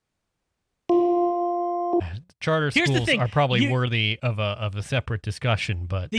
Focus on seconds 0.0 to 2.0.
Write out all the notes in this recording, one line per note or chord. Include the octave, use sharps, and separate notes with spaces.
F4